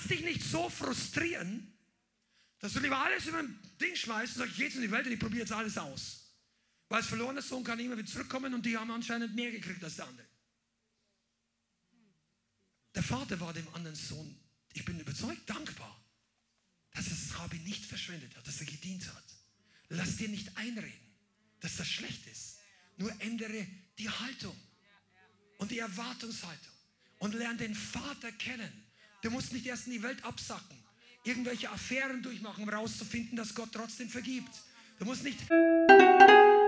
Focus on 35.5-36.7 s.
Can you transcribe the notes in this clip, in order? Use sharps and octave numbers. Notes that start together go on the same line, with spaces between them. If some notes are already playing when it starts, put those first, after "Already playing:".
Already playing: E4
G4
F#4
G4
G#4